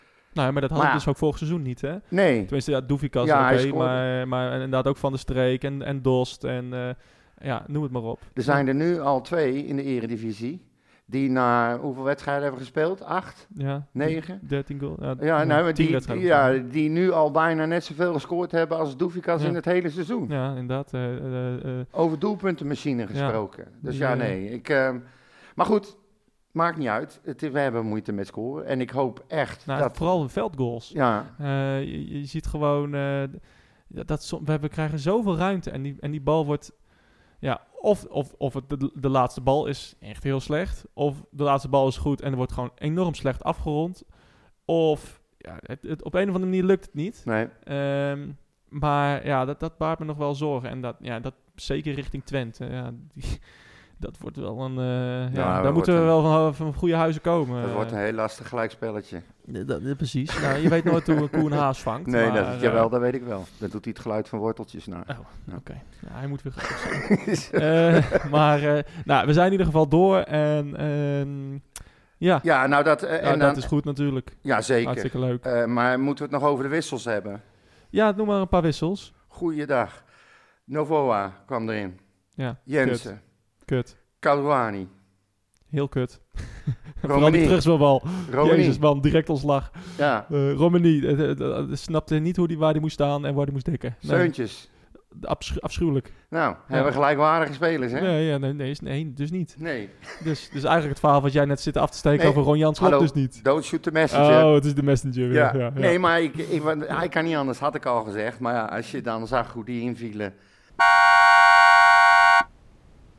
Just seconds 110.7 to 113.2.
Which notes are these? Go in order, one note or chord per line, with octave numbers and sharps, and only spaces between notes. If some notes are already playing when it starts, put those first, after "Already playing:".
F5 G5 A#5 C#6 F#6